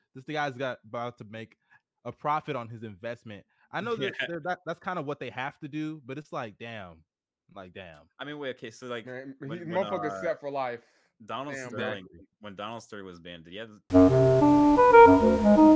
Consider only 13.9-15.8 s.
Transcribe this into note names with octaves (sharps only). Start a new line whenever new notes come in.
F#2
C3
D4
B4
A#4
F#2
D2
G#3
D#4